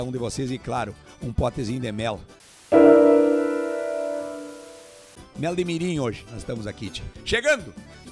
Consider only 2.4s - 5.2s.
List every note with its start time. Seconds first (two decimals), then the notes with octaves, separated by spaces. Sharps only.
2.72 D4 E4 A#4 B4 E5